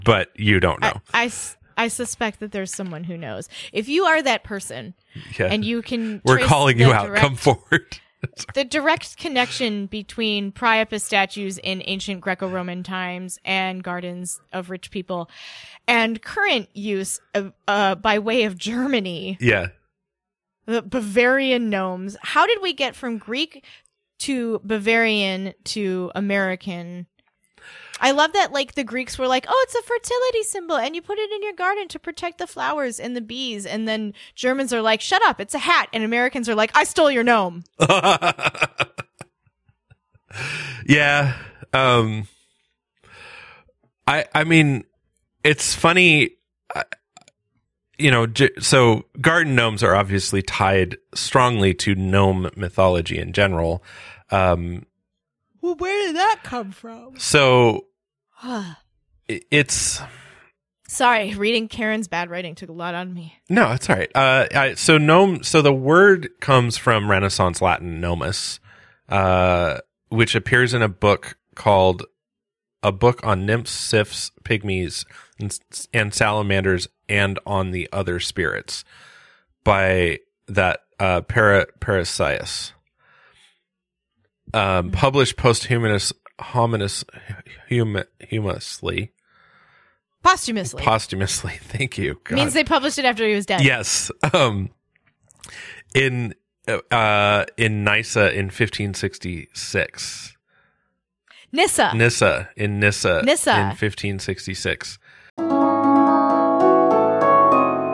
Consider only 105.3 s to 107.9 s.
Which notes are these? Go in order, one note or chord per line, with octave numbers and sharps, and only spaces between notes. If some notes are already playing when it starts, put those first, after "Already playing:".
A2 E4
C#4
D#4
A2
C#4
A2 E4
D#4
E3 E4
E3 F#4
A2 A4
D#3 C#5
C4 D#5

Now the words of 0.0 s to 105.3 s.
but you don't know. I I suspect that there's someone who knows. If you are that person yeah. and you can, We're calling you out. direct- Come forward. the direct connection between Priapus statues in ancient Greco-Roman times and gardens of rich people, and current use of, uh, by way of Germany, yeah. The Bavarian gnomes. How did we get from Greek to Bavarian to American? I love that like the Greeks were like, "Oh, it's a fertility symbol and you put it in your garden to protect the flowers and the bees." And then Germans are like, "Shut up, it's a hat." And Americans are like, "I stole your gnome." yeah. Um, I, I mean, it's funny, uh, you know, j- so garden gnomes are obviously tied strongly to gnome mythology in general. Um, Well, where did that come from? so it's, Sorry, reading Karen's bad writing took a lot on me. no, it's all right. Uh, I, so gnome, so the word comes from Renaissance Latin nomus, uh, which appears in a book called a book on nymphs, sylphs, pygmies, and, and salamanders, and on the other spirits by that uh, Para, Parasius. Um, published posthumous, hominous, hum, humously, Posthumously. posthumously. Thank you. God. Means they published it after he was dead. Yes. Um, in uh, in Nyssa in 1566. Nissa. Nissa in Nissa, Nissa. in 1566.